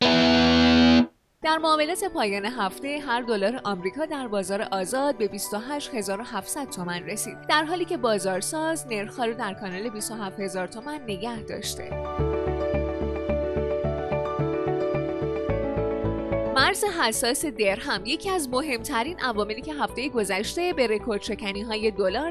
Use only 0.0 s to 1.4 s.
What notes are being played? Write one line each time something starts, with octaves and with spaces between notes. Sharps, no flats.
B3 E4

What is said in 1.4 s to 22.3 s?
در معاملات پایان هفته هر دلار آمریکا در بازار آزاد به 28700 تومان رسید. در حالی که بازارساز نرخها رو در کانال 27000 تومان نگه داشته. مرز حساس درهم یکی از مهمترین عواملی که هفته گذشته به رکورد شکنی های دلار